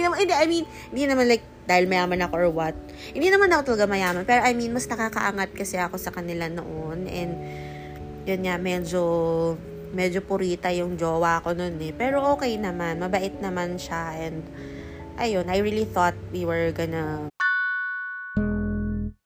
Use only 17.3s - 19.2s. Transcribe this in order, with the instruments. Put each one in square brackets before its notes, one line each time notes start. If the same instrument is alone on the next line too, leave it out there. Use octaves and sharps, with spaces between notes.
[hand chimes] C#6 F#6 A6
[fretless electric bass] E1 G#3